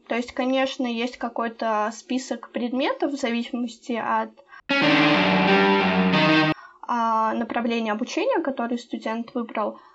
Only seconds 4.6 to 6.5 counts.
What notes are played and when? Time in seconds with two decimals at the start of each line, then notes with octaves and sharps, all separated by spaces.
4.71 C#4
4.82 D#3 D4
5.14 F#2
5.47 G3
5.80 F#2
6.13 D#3 D#4
6.29 D#4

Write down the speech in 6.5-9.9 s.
а, направления обучения, который студент выбрал,